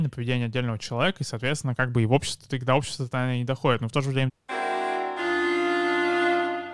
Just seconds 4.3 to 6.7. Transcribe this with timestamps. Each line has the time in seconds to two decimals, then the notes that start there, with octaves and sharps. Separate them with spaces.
4.50 G#3 C4 D4 E4 F#4 A#4
5.17 F#2 D4 D#4 F4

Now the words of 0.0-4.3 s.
на поведение отдельного человека, и, соответственно, как бы и в обществе, тогда общество-то не доходит. Но в то же время